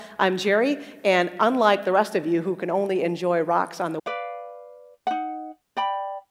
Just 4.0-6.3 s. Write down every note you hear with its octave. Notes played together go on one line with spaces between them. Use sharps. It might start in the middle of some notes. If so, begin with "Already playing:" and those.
B4 D5 F5
D#4 F#5
D5 G5 B5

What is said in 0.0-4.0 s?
I'm Jerry, and unlike the rest of you who can only enjoy rocks on the